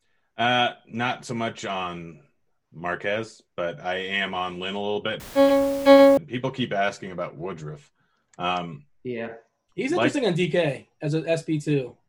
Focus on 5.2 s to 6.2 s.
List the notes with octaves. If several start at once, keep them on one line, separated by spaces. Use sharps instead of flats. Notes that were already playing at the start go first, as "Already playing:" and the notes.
C#4
C#4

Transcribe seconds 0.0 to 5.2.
Uh, not so much on Marquez, but I am on Lynn a little bit.